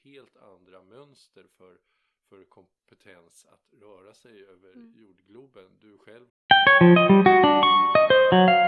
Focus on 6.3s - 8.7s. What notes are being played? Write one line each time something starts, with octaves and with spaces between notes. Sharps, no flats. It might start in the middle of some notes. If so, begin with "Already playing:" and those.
G5
C#5
F3
D#5
G3
F#4
D4
C#6
D#5
C5
F#3
F5